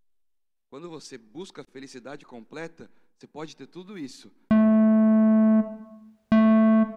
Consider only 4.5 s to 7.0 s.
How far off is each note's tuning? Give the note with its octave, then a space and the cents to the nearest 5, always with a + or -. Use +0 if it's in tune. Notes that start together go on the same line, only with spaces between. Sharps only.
A3 -10
A3 +5